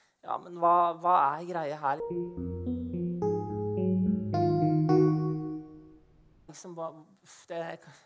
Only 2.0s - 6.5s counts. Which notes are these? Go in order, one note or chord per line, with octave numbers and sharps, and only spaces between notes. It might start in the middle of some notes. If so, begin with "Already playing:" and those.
Already playing: A#4
F3
F2
B3
F3
G#2 G#4
G#2
F#3
G#2
D#3 F4
D#3
D#3 F#4